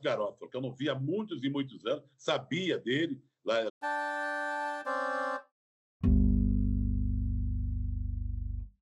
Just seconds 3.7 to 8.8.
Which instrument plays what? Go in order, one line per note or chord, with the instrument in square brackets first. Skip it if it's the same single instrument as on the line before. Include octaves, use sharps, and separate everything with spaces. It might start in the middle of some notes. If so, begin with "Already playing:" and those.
[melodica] D4 G5 A5
C4 C#4 C5 D5
[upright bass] G1 D2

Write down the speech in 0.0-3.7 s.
Garoto, que eu não via há muitos e muitos anos, sabia dele, lá